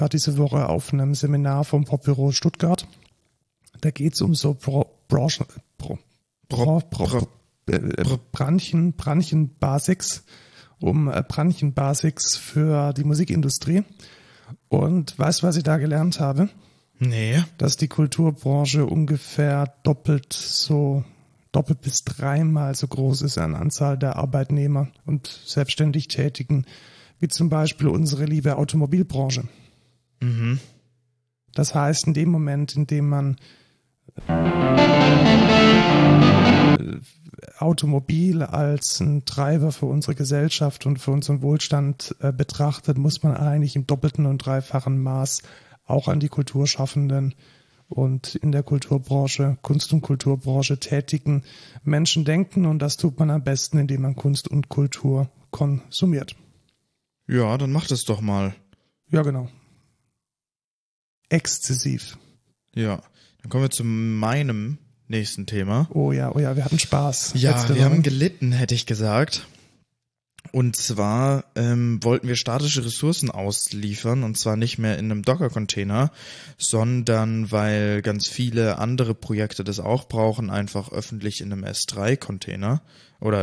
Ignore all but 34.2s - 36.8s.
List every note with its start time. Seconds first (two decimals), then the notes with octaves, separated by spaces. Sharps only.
34.29 E2
34.45 F3
34.61 C3
34.77 F3 D4
34.93 D3
35.01 C4
35.09 E2
35.25 E2 A3
35.41 F3
35.49 A3
35.57 D3
35.73 F3
35.89 D3
36.05 G2
36.21 G2 B3
36.37 F3
36.45 B3
36.53 D3